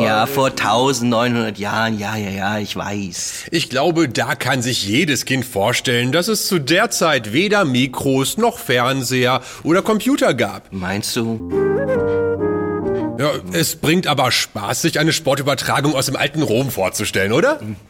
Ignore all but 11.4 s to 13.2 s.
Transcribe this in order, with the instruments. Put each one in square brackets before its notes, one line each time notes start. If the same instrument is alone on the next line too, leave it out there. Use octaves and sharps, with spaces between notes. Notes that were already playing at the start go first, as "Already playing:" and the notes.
Already playing: [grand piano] F2
[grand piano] D#3 G#3 [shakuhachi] G4
[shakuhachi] C#5
C5
[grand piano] G2 [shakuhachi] A#4
[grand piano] F3 G#3 D#4 [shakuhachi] G#4
[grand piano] A#2 [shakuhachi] G4
[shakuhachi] D#4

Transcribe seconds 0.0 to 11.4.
Ja, vor 1900 Jahren, ja, ja, ja, ich weiß. Ich glaube, da kann sich jedes Kind vorstellen, dass es zu der Zeit weder Mikros noch Fernseher oder Computer gab. Meinst du?